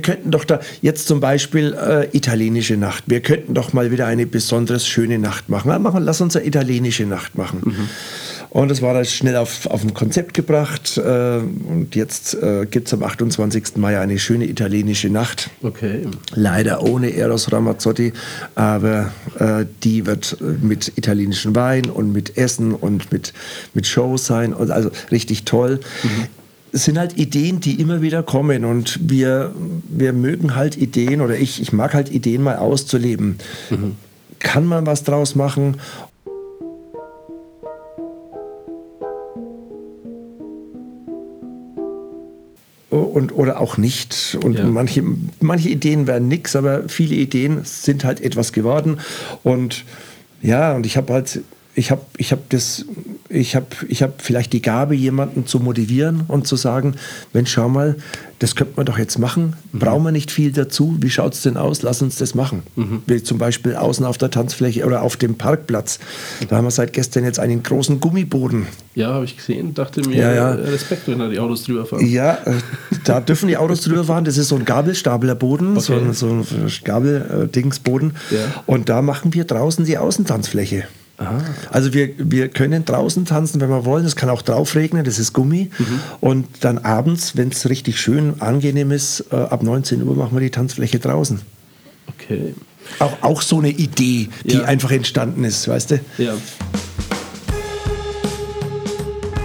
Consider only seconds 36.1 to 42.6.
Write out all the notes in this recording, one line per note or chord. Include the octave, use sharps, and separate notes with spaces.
G4 A#4
E4
A#4 D#5
E4
A#4 D#5
E4
G#4 B4 E5 G5
E4
G#4 B4 E5 G5
A#3
D#4 G#4
A#3
D#4 G#4
B3
E4 G4
B3
E4 G4
E4